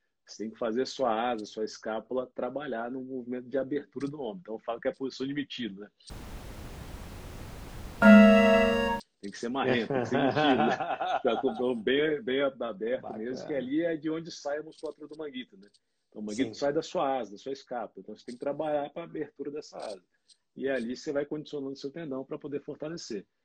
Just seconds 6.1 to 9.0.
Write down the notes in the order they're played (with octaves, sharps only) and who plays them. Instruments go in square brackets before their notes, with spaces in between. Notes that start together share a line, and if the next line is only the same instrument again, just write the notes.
[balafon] G#3 [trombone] A#3 [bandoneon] C#5 A#5 [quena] E5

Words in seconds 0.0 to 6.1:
Você tem que fazer sua asa, sua escápula trabalhar no movimento de abertura do ombro. Então eu falo que é a posição de metido, né?